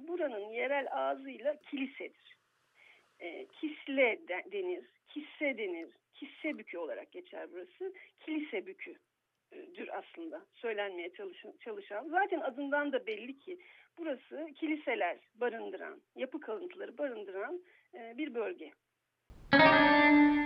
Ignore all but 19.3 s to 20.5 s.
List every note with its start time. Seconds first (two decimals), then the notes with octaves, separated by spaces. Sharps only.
19.53 C#4
19.59 D#4
19.66 G4
19.72 D4